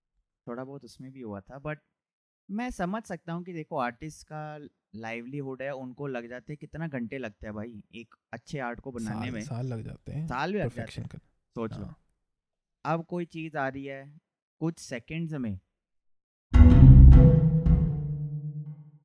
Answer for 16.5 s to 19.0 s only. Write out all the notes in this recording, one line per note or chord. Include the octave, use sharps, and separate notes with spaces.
G1 E2
D#1 C2
D#3 E3
D3 D#3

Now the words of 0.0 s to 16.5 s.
थोड़ा बहुत उसमें भी हुआ था। बट मैं समझ सकता हूँ कि देखो आर्टिस्ट का लाइवलीहुड है उनको लग जाते हैं कितना घंटे लगते हैं भाई एक अच्छे आर्ट को बनाने साल, में। साल लग जाते हैं साल भी लग जाते हैं। सोच लो। हाँ, अब कोई चीज़ आ रही है कुछ सेकंड्स में